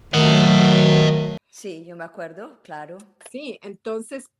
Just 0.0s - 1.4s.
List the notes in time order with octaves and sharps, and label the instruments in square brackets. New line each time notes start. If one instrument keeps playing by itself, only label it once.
[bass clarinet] D#3 [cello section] F#3 [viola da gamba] A3 [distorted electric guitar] D#5 F#5